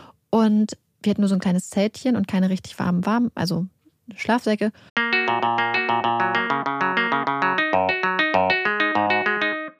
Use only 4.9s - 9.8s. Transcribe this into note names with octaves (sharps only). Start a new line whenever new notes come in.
A#3
F#4
A#2
A#2
A#3
F#4
A#2
A#2
F#3
A#3
C#3
C#3
F#3
A#3
C#3
C#3
F#3
D#4
F#2
F#4
F#3
D#4
F#2
F#4
G#3
D#4
G#2
F#4
G#3
D#4